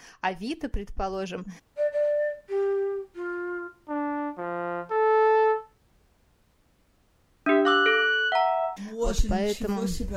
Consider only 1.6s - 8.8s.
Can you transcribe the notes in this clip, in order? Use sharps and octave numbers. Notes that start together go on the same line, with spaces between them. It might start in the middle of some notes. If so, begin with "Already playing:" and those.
D5
D5
G4
F4
D4
F3
A4
D4 G4 E5
F5 D6 E6 F#6
A4
E5 F#5 A#5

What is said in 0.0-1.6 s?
Авито, предположим.